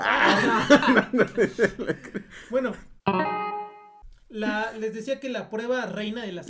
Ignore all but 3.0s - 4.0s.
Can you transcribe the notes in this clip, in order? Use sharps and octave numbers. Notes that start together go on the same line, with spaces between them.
G3
F#3
D#4
G#4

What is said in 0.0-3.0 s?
Ah, Bueno,